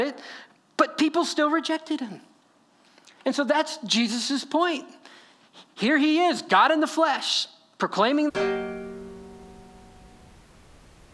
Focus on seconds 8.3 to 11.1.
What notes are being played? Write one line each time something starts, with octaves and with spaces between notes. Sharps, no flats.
F#3 A#3 G4 D#5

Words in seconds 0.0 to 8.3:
it, but people still rejected him. And so that's Jesus' point. Here he is, God in the flesh, proclaiming